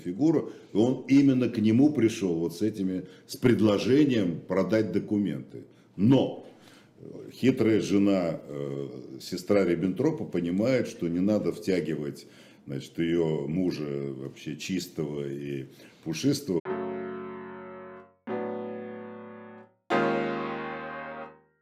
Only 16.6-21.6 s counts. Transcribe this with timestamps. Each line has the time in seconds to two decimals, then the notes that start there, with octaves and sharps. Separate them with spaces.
16.65 F#2 C#3 F#3 A3
18.27 A2 F#3 B3 D4
19.90 D#2 D#3 G#3 C#4 F4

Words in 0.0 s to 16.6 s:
фигура, и он именно к нему пришел вот с этими, с предложением продать документы. Но хитрая жена, э, сестра Риббентропа, понимает, что не надо втягивать значит, ее мужа вообще чистого и пушистого